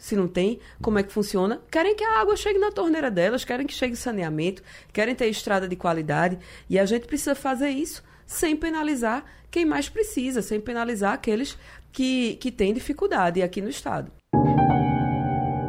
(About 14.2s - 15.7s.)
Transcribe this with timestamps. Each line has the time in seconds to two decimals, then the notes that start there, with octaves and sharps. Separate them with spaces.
14.33 F1 D#2 D3 G#5
14.45 G#5
14.58 G5
14.70 F#5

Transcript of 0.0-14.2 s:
se não tem, como é que funciona. Querem que a água chegue na torneira delas, querem que chegue saneamento, querem ter estrada de qualidade. E a gente precisa fazer isso sem penalizar quem mais precisa, sem penalizar aqueles que, que têm dificuldade aqui no Estado.